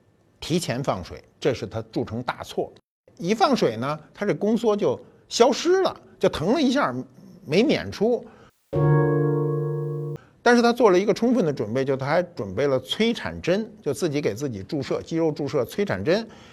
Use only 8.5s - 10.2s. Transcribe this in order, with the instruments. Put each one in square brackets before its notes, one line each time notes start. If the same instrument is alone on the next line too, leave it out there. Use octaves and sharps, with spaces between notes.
[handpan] D3 F4 F#4 A#4 C#5